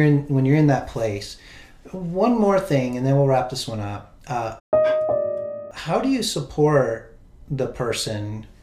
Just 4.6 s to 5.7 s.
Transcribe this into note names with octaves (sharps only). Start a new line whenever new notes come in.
D#5
D5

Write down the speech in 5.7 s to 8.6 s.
how do you support the person